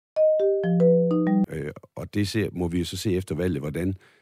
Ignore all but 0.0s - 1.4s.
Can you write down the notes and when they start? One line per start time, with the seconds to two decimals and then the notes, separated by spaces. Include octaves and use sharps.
0.16 D#5
0.40 G4
0.64 F3
0.80 B4
1.11 D#4
1.27 G3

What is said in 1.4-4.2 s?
Øh, og det ser, må vi jo så se efter valget, hvordan